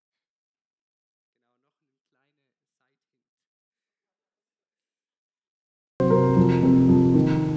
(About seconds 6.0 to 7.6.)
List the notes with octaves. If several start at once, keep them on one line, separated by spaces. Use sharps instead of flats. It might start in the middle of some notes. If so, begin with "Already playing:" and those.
Already playing: C3 F#3 C5
C3 A#4
F2
C3
F2
D#3